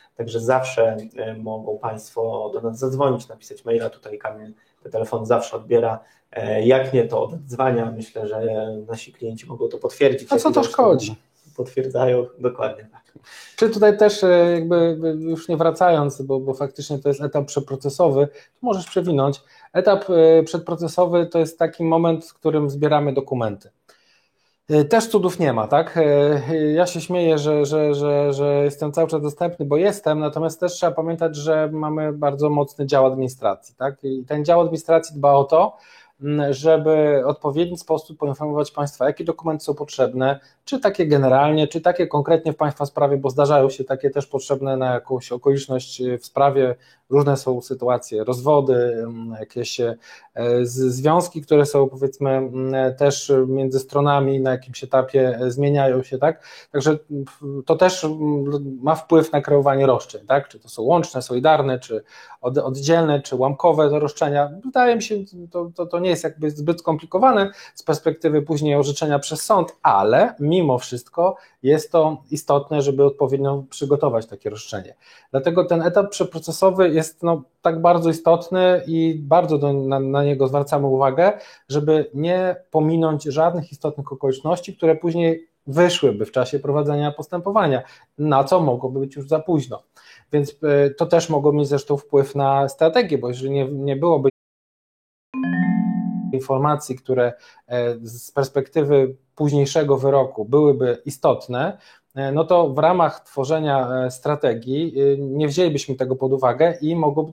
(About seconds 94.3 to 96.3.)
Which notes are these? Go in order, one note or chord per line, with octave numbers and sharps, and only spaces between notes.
C4
F3
F#3
A3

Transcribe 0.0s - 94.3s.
także zawsze e, mogą Państwo do nas zadzwonić, napisać maila, tutaj Kamil ten telefon zawsze odbiera, e, jak nie to oddzwania, myślę, że nasi klienci mogą to potwierdzić. A co to szkodzi? Potwierdzają dokładnie tak. Czy tutaj też e, jakby już nie wracając, bo, bo faktycznie to jest etap przeprocesowy, to możesz przewinąć. Etap e, przedprocesowy to jest taki moment, w którym zbieramy dokumenty. E, też cudów nie ma, tak? Ja się śmieję, że, że, że, że jestem cały czas dostępny, bo jestem, natomiast też trzeba pamiętać, że mamy bardzo mocny dział administracji, tak? I ten dział administracji dba o to, żeby w odpowiedni sposób poinformować Państwa, jakie dokumenty są potrzebne, czy takie generalnie, czy takie konkretnie w Państwa sprawie, bo zdarzają się takie też potrzebne na jakąś okoliczność w sprawie, różne są sytuacje, rozwody, jakieś e, związki, które są powiedzmy też między stronami na jakimś etapie e, zmieniają się, tak? Także to też ma wpływ na kreowanie roszczeń, tak? Czy to są łączne, solidarne, czy oddzielne, czy łamkowe roszczenia. Wydaje mi się, to, to, to nie jest jakby zbyt skomplikowane z perspektywy później orzeczenia przez sąd, ale mimo wszystko jest to istotne, żeby odpowiednio przygotować takie roszczenie. Dlatego ten etap przeprocesowy jest no, tak bardzo istotny i bardzo do, na, na niego zwracamy uwagę, żeby nie pominąć żadnych istotnych okoliczności, które później wyszłyby w czasie prowadzenia postępowania, na co mogłoby być już za późno. Więc e, to też mogło mieć zresztą wpływ na strategię, bo jeżeli nie, nie byłoby